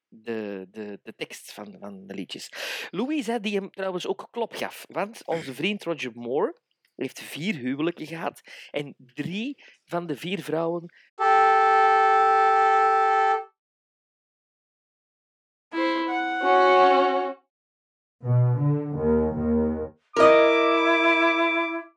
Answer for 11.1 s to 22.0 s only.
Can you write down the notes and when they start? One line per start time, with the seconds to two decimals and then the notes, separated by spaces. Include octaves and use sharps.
11.20 G4 A4
15.73 E4 C5
16.09 F#5
16.43 C#4 F#4
18.25 B2
18.59 D3
18.96 D#2
19.35 D#2
20.16 E4 A#4 D#5 D6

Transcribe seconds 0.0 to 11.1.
De, de, de tekst van, van de liedjes. Louisa, die hem trouwens ook klop gaf. Want onze vriend Roger Moore heeft vier huwelijken gehad. En drie van de vier vrouwen